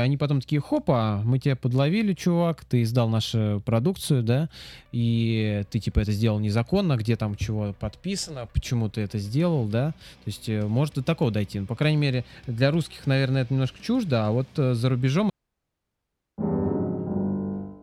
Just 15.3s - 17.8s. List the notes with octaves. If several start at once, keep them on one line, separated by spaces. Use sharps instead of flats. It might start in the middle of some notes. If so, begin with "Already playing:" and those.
A1 E2 G2
F2 G#2 C#3 F#3
G1 D2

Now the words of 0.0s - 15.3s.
а они потом такие, хопа, мы тебя подловили, чувак, ты издал нашу продукцию, да, и ты типа это сделал незаконно, где там чего подписано, почему ты это сделал, да, то есть э, может до такого дойти. Ну, по крайней мере, для русских, наверное, это немножко чуждо, а вот э, за рубежом